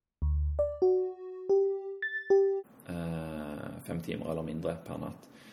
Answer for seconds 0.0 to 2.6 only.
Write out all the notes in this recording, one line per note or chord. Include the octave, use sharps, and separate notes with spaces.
D2
D5
F#4
G4
A6
G4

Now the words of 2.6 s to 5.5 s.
eh, fem timer eller mindre per natt.